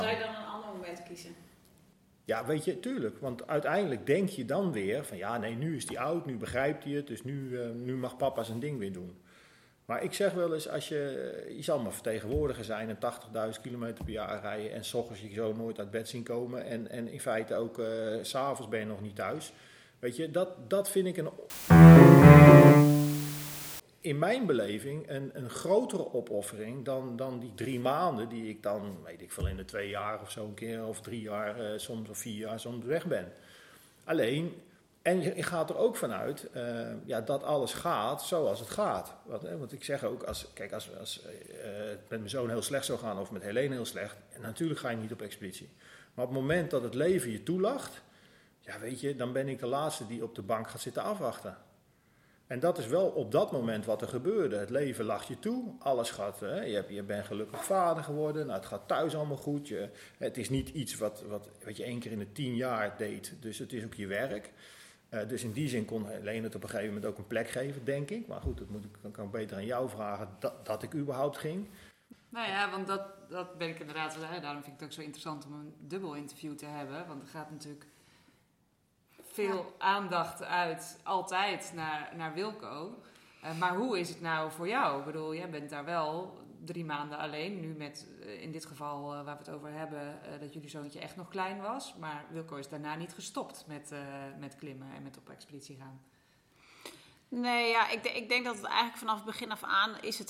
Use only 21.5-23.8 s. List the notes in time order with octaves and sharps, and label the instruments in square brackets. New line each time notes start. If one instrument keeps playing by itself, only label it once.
[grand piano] E2 [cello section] E3
[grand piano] C#3 F3
[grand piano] E2 [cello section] D3
[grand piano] C#3 F3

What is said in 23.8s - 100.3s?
in mijn beleving een, een grotere opoffering dan, dan die drie maanden die ik dan, weet ik veel, in de twee jaar of zo een keer of drie jaar, uh, soms of vier jaar soms weg ben. Alleen, en je gaat er ook vanuit uh, ja, dat alles gaat zoals het gaat. Want, want ik zeg ook, als, kijk, als, als het met mijn zoon heel slecht zou gaan of met Helene heel slecht, natuurlijk ga je niet op expeditie. Maar op het moment dat het leven je toelacht, ja, weet je, dan ben ik de laatste die op de bank gaat zitten afwachten. En dat is wel op dat moment wat er gebeurde. Het leven lacht je toe, alles gaat, hè, je, hebt, je bent gelukkig vader geworden, nou, het gaat thuis allemaal goed. Je, het is niet iets wat, wat, wat je één keer in de tien jaar deed, dus het is ook je werk. Uh, dus in die zin kon Helene het op een gegeven moment ook een plek geven, denk ik. Maar goed, dat moet ik, dan kan ik beter aan jou vragen dat, dat ik überhaupt ging. Nou ja, want dat, dat ben ik inderdaad. Daarom vind ik het ook zo interessant om een dubbel interview te hebben. Want er gaat natuurlijk veel aandacht uit, altijd, naar, naar Wilco. Uh, maar hoe is het nou voor jou? Ik bedoel, jij bent daar wel drie maanden alleen. Nu met, uh, in dit geval uh, waar we het over hebben, dat jullie zoontje echt nog klein was. Maar Wilco is daarna niet gestopt met, met klimmen en met op expeditie gaan. Nee, ja, ik, ik, denk dat het eigenlijk vanaf het begin af aan is het